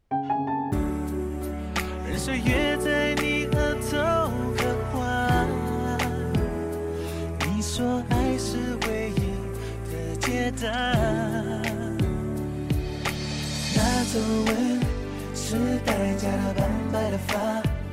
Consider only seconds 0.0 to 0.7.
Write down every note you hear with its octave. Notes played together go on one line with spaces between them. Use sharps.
C#3 G5
G#5
C#3
A5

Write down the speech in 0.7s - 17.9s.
任岁月在你额头刻画。你说爱是唯一的解答，那皱纹是代价的斑白的发。